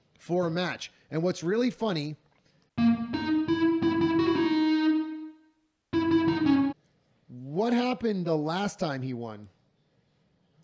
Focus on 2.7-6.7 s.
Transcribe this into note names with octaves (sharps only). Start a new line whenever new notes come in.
A#3
D#4
E4
E4
E4
F#4
E4
D#4
E4
E4
D#4
C#4